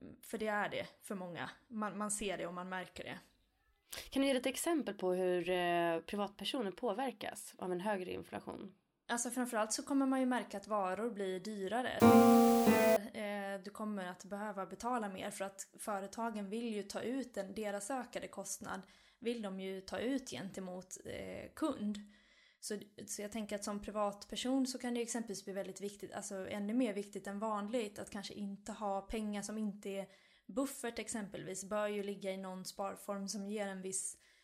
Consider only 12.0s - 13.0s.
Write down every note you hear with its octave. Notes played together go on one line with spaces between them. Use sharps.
A#3 C4
A3 B3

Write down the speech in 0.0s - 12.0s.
för det är det för många. Man, man ser det och man märker det. Kan du ge ett exempel på hur eh, privatpersoner påverkas av en högre inflation? Alltså framförallt så kommer man ju märka att varor blir dyrare.